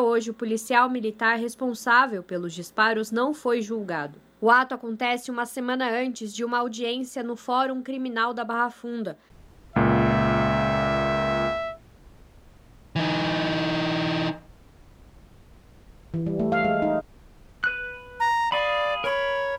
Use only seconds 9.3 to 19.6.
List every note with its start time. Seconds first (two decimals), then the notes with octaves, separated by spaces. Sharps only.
9.76 C#2 A#2 E5
12.96 E3 D#4
16.14 E3
16.26 G3
16.40 A3
16.52 F5
16.65 G#3
16.82 D#4
17.64 B4 F#6
18.20 A#5
18.52 G#4 D5 F5 B5
19.04 A#4 C#5 B5